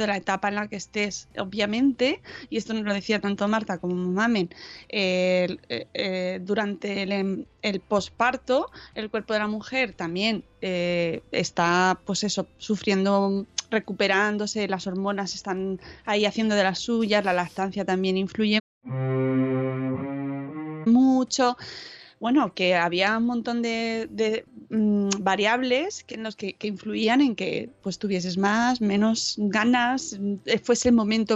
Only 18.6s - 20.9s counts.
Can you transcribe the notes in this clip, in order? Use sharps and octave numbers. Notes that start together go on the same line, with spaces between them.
C3
C#3
D#3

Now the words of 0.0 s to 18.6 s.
de la etapa en la que estés. Obviamente, y esto nos lo decía tanto Marta como Mamen, eh, eh, eh, durante el, em- el posparto, el cuerpo de la mujer también eh, está, pues eso, sufriendo, recuperándose, las hormonas están ahí haciendo de las suyas, la lactancia también influye